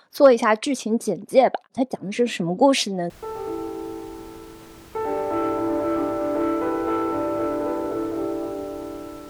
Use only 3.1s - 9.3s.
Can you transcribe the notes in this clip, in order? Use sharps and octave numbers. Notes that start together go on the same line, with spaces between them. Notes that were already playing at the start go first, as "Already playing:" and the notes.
A4
G4
E4 A4
A4
D4 G4
E4 A4
E4
D4
E4
D4 G4
E4 A4
G4 B4
E4 A4
A4
D4 G4
E4 A4
A4
G4 B4
G4
E4 A4
E4
D4 G4
E4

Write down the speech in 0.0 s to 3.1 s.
做一下剧情简介吧。它讲的是什么故事呢？